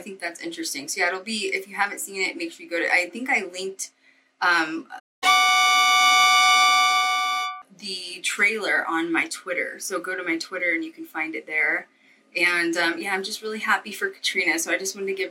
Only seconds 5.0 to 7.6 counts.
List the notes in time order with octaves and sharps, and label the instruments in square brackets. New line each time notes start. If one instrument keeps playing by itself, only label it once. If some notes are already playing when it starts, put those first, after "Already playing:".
[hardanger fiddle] F#5 D6